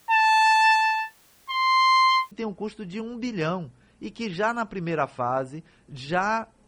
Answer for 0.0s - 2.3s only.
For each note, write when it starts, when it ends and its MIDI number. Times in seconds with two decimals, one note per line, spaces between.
0.11 1.06 81
1.50 2.20 84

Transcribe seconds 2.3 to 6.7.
tem um custo de um bilhão e que já na primeira fase já